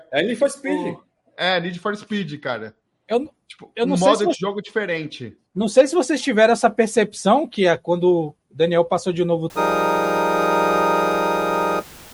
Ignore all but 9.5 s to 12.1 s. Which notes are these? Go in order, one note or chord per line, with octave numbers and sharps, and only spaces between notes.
F3 G3 D#4 G#4 A#4 D#6